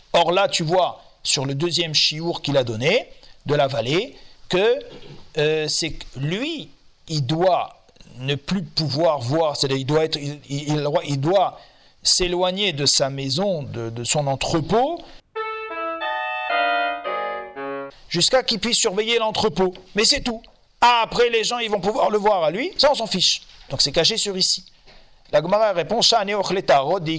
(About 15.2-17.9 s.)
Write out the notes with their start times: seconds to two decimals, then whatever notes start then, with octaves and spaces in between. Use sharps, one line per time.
15.36 A4
15.70 E4
16.01 D#5 F#5 A5
16.49 D4 D#4 B4 D#5 F5
17.05 F#3 A#3 G#4 C5 D5 D#5
17.56 C#3